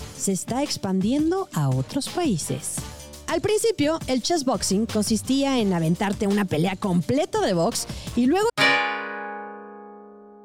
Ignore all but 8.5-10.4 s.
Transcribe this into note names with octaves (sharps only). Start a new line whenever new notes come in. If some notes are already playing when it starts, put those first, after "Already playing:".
G#3 C#4 F4 A#4 B4 D5